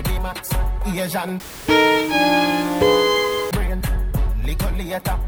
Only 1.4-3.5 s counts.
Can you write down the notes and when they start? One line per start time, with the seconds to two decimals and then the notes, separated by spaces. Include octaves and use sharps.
1.69 D#4 A4 A#4
2.11 F3 D4 G#5
2.81 G#4 B4 C6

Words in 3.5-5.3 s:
brain Little later,